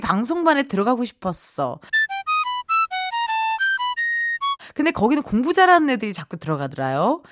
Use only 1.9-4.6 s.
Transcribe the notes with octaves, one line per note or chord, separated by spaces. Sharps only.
A6
G5
D#6
B5
E6
F#5
A#5
A5
G6
B5
A#6
C#6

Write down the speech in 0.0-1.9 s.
방송반에 들어가고 싶었어.